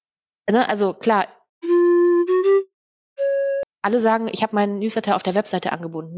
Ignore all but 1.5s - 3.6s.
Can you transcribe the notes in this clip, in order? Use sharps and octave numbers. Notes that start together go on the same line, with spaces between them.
E4
F4
F#4
G4
C#5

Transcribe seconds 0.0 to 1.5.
ne? Also klar,